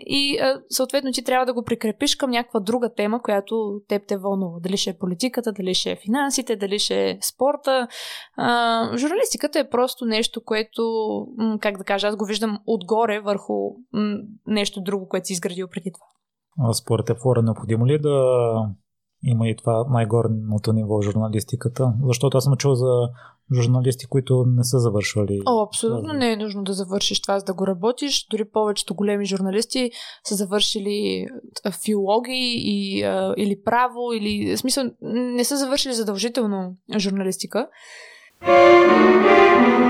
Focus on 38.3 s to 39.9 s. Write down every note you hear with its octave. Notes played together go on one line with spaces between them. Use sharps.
F4 C#5 D5
A3 A#3 D#4 F#4
F4 G4 G#4 D5
A#3 B3